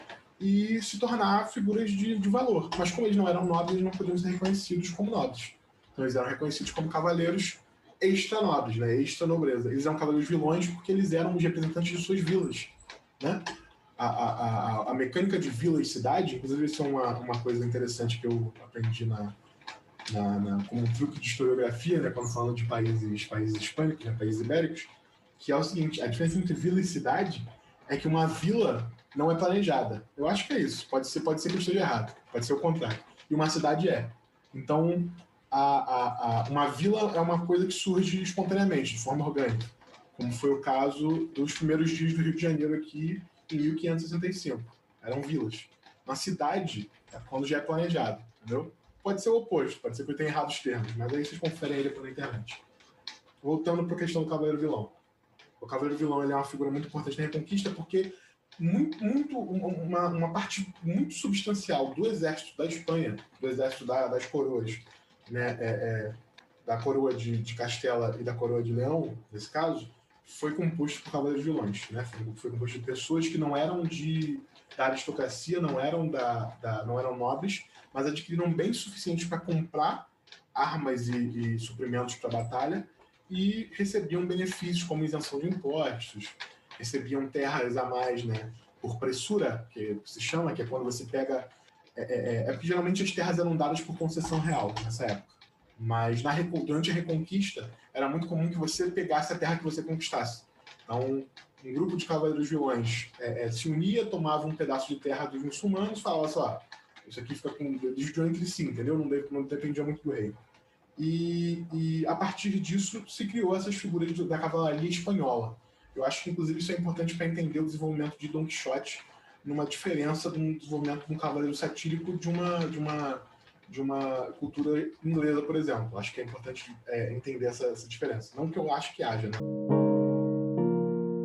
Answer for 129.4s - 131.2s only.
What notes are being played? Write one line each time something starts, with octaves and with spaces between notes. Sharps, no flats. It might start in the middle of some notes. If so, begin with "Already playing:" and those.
Already playing: C#3 G#3 D#4 A#4 C#5
C#3 G#3 D#4 A#4 C#5
F3 A#3 F4 A#4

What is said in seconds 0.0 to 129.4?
e se tornar figuras de, de valor. Mas como eles não eram nobres, eles não podiam ser reconhecidos como nobres. Então eles eram reconhecidos como cavaleiros extra-nobres, né, extra-nobreza. Eles eram cavaleiros vilões porque eles eram os representantes de suas vilas. Né? A, a, a, a mecânica de vila e cidade, inclusive isso é uma, uma coisa interessante que eu aprendi na, na, na, como um truque de historiografia, né, quando falando de países, países hispânicos, né, países ibéricos, que é o seguinte: a diferença entre vila e cidade é que uma vila não é planejada. Eu acho que é isso. Pode ser, pode ser que eu esteja errado, pode ser o contrário. E uma cidade é. Então, a, a, a, uma vila é uma coisa que surge espontaneamente, de forma orgânica, como foi o caso dos primeiros dias do Rio de Janeiro aqui em 1565. Eram vilas. Uma cidade é quando já é planejado, entendeu? Pode ser o oposto, pode ser que eu tenha errado os termos, mas aí vocês conferem ele pela internet. Voltando para a questão do Cavaleiro Vilão. O Cavaleiro Vilão é uma figura muito importante na Reconquista porque muito, muito uma, uma parte muito substancial do exército da Espanha, do exército da, das coroas, né, é, é, da coroa de, de, Castela e da coroa de Leão, nesse caso, foi composto por cavaleiros vilões, né? Foi, foi composto de pessoas que não eram de da aristocracia, não eram da, da não eram nobres, mas adquiriram bens suficientes para comprar armas e, e suprimentos para batalha e recebiam benefícios como isenção de impostos, recebiam terras a mais, né, por pressura, que se chama, que é quando você pega. É, é, é, é porque geralmente as terras eram dadas por concessão real nessa época. Mas na, durante a Reconquista, era muito comum que você pegasse a terra que você conquistasse. Então, um grupo de cavaleiros vilões é, é, se unia, tomava um pedaço de terra dos muçulmanos, falava assim, ó, isso aqui fica com dividiu entre si, entendeu? Não, não dependia muito do rei. E, e, a partir disso se criou essas figuras da cavalaria espanhola. Eu acho que inclusive isso é importante para entender o desenvolvimento de Don Quixote numa diferença do desenvolvimento de um cavaleiro satírico de uma de uma de uma cultura inglesa, por exemplo. Acho que é importante é, entender essa, essa, diferença. Não que eu acho que haja, né?